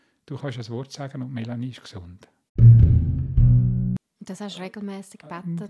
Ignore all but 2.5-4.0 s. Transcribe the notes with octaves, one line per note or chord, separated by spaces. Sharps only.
A#2 A3
E2 C3
B2 F#3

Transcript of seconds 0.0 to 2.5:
du kannst ein Wort sagen und Melanie ist gesund.